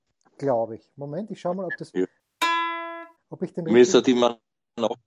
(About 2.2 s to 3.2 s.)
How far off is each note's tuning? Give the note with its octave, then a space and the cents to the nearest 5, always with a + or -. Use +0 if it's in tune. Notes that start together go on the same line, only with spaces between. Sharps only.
E4 +30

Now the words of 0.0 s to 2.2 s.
glaube ich. Moment, ich schau mal, ob, das, ja.